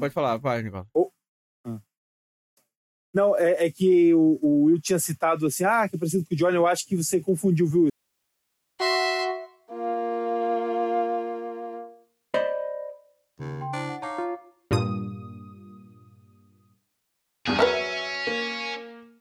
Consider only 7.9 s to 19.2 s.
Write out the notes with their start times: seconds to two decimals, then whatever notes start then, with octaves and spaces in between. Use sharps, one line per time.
8.80 F#4 E5 C6
9.72 A#3 F4
12.34 C5 D5 D#5 B5
13.40 D#2 C#3
13.61 G5 C6
13.73 D4 E4 C5
13.89 F#5
14.02 D#4 C#5 F5 A5 A#5 D6 C7
14.18 F4
14.71 G2 A#2 D#6
17.47 E2 G2 G#4
17.59 F#3 C#4 A#4 B4 E5
18.27 A#3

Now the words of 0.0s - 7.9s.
Pode falar, vai, Nicola. Oh. Não, é, é que o, o, Will tinha citado assim, ah, que é parecido com o Johnny, eu acho que você confundiu, viu?